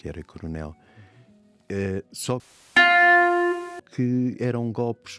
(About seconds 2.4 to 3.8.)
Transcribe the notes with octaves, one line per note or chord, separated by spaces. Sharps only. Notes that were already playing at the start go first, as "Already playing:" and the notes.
F4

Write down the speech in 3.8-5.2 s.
que eram golpes